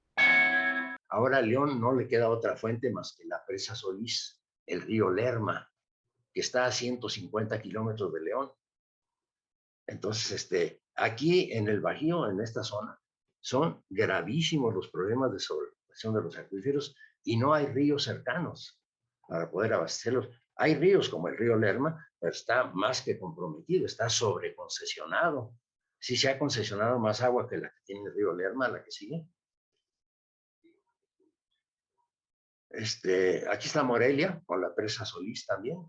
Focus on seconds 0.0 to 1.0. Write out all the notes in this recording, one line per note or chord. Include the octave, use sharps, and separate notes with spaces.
C4 E4 C#5 F#5